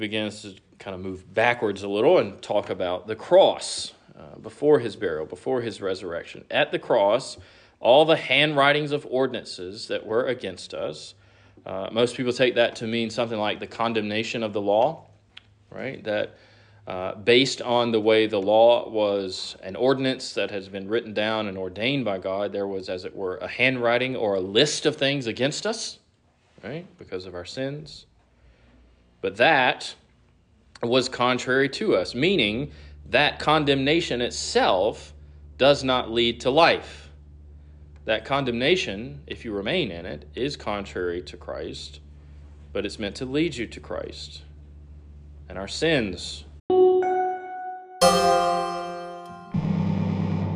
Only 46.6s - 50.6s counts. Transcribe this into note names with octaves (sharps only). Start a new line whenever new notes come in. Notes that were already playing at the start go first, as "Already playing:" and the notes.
F#4
F#5
F3 G4 C5
G2 D#3 E3 G3